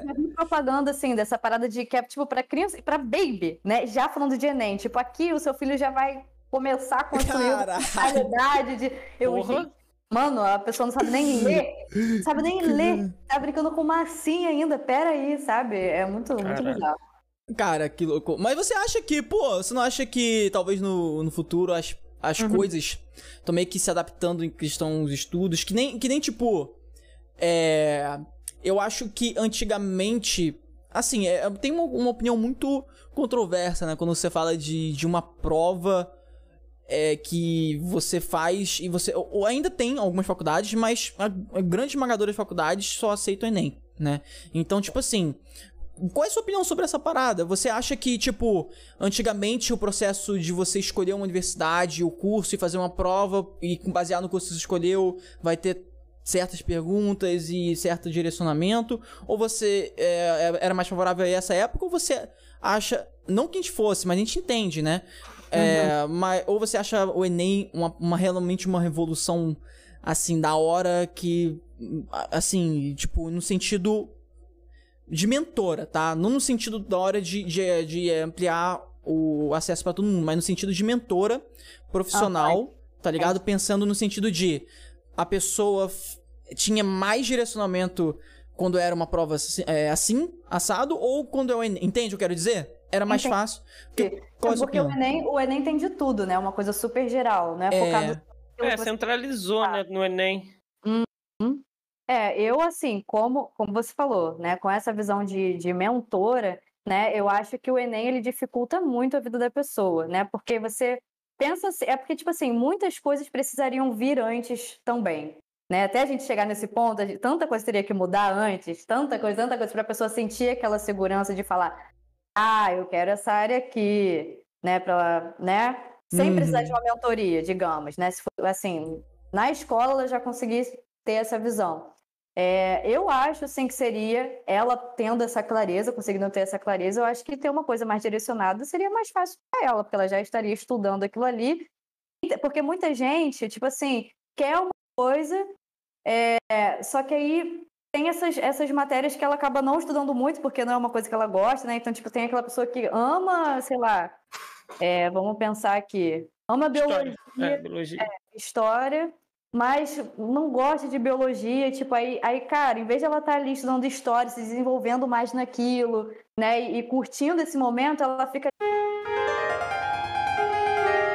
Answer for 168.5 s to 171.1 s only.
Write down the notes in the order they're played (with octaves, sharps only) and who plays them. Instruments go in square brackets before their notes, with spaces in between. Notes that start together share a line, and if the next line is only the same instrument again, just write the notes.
[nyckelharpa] G#4
[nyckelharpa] G#4 [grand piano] A#4
[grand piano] C5
D5
D#5
F5
F5
G5
G#5
G#5
G#5
G5
G5
[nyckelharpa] G#4 [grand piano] F5
[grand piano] G#4
G5
[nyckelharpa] G4 [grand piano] F5
[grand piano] D#5
F5